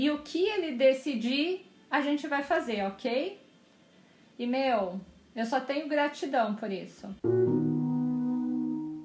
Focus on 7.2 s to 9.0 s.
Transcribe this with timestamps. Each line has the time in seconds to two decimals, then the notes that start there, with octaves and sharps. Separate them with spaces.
7.24 A#2 F#4
7.47 D#3 B3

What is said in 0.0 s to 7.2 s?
E o que ele decidir, a gente vai fazer, ok? E meu, eu só tenho gratidão por isso.